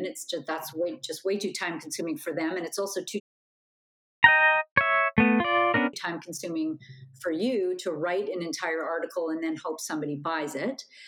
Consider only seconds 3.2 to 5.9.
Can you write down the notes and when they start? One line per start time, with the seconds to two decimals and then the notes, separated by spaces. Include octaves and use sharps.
4.24 D#5 G5 A#5
4.77 C#5 E5
5.18 A3 B3
5.40 F4 D5
5.74 B3 C#4 D4 A#4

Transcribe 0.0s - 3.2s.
It's just that's way just way too time consuming for them, and it's also too